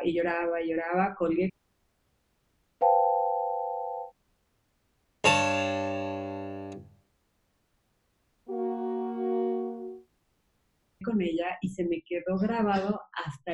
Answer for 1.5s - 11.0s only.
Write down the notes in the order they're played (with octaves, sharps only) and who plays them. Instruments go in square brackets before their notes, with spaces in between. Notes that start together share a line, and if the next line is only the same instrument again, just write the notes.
[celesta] B4 C5 F5 G5 A5
[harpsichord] G2 C#5 A5
[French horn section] A#3 F#4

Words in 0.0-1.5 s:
y lloraba y lloraba, colgué